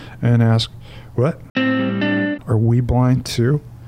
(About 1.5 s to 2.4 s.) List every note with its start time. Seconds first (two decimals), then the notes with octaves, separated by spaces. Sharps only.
1.57 A2 C4
1.79 G3
2.01 A2 D4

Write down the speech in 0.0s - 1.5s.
and asked, What?